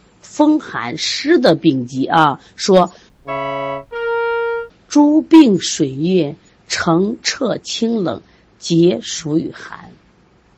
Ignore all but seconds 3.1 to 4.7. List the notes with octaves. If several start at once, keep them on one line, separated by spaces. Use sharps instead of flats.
C#3 C#5 E5 B5
A#4